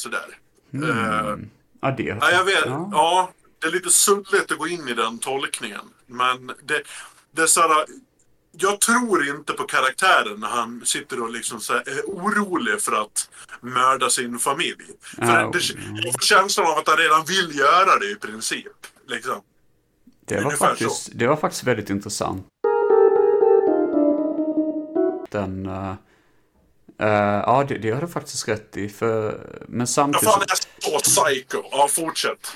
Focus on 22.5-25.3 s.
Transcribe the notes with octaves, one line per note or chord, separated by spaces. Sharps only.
G#4 A#4
G4 A4
G#4 A#4
G4 A4
D#4 F4
D4 E4
D#4
D#4
D#4
E4 F#4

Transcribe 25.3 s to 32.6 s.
Den, uh, ja, det, det har du faktiskt rätt i. För, men samtidigt... fan, jag är så psycho. Ja, fortsätt.